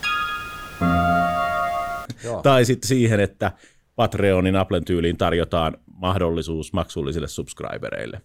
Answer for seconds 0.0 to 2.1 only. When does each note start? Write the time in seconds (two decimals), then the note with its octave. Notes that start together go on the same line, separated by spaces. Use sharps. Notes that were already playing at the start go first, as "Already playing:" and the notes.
0.03 D#6 F6 G#6
0.81 F2 C#5 D#5 F5